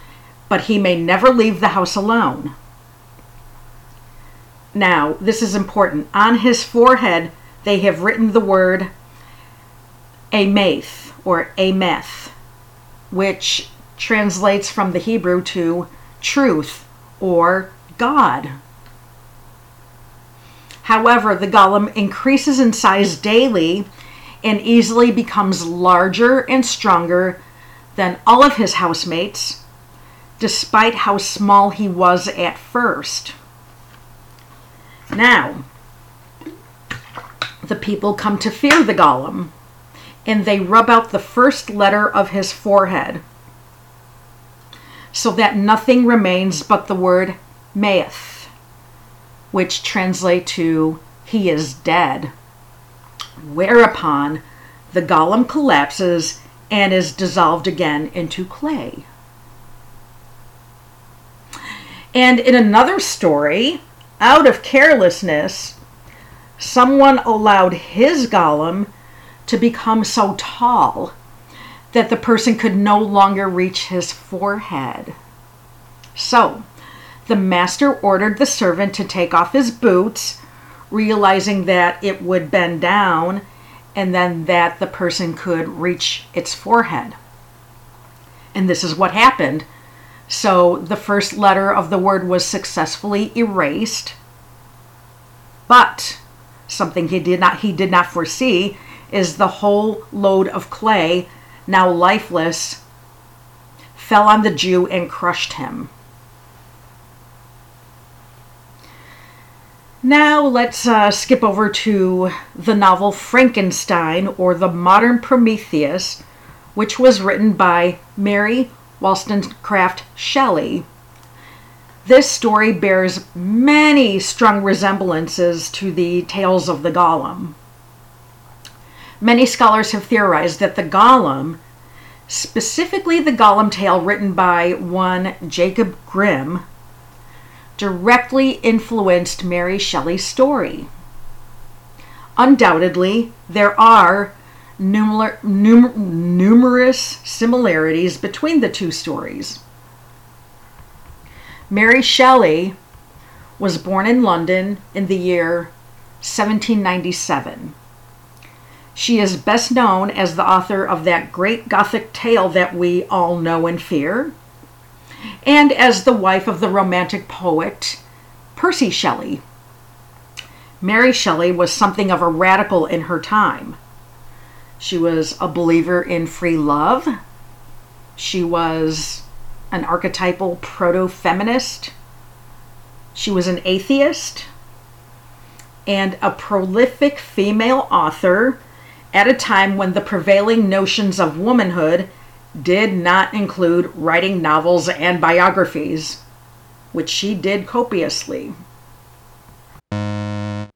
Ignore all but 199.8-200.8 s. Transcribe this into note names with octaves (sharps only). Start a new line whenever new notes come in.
G#2